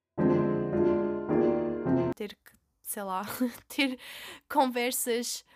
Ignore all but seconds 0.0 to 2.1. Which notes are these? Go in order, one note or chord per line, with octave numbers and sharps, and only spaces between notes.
D3 F3 G#3 C4
G#3 D4 F4
D#3 A#3 F4 G#4 D5
C3 F3 C4